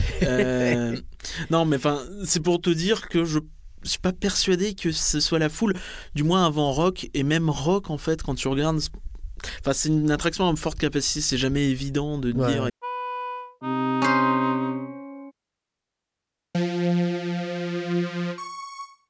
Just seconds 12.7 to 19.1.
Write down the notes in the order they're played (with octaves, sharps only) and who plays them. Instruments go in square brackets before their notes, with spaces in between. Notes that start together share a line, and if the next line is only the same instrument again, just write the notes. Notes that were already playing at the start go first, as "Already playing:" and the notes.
[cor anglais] B4
[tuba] C3 [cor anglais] D#4
[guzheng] C#4 C5
[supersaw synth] F3
C#6